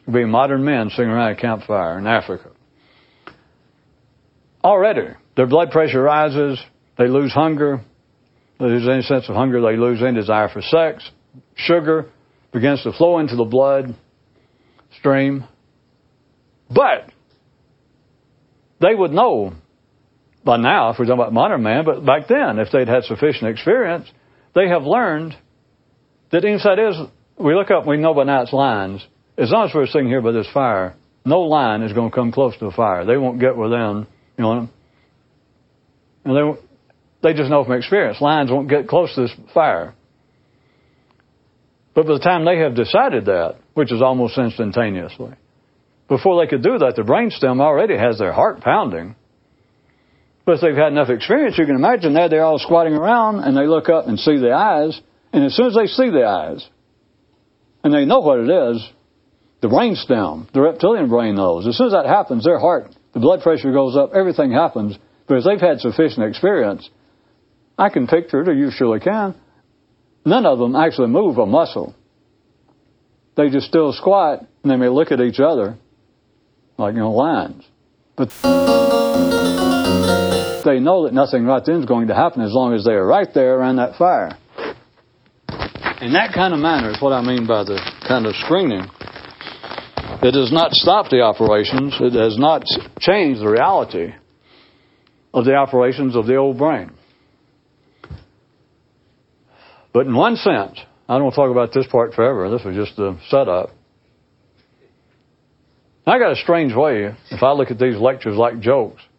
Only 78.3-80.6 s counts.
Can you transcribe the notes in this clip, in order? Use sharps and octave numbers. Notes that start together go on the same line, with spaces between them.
F2 C#4
A#3 C#4
A#3
F2
A#4
F2
A4
F2 F#4
F4
F#2 D#4
A4
F3 A#4
D#3 A4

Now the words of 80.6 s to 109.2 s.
they know that nothing right then is going to happen as long as they are right there around that fire. In that kind of manner is what I mean by the kind of screening. It does not stop the operations. It does not change the reality of the operations of the old brain. But in one sense, I don't want to talk about this part forever. This was just a setup. I got a strange way if I look at these lectures like jokes.